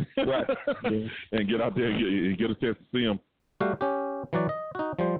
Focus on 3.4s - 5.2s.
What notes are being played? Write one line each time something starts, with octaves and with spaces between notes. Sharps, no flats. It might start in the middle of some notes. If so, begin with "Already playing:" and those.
G3 A3 F#4 G4 F5
C#4 G4
E3 F#3 F#4 D5
D#5
D#4 F#4
F3 G3 C5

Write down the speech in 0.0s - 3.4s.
Right. and get out there and get, and get a chance to see them.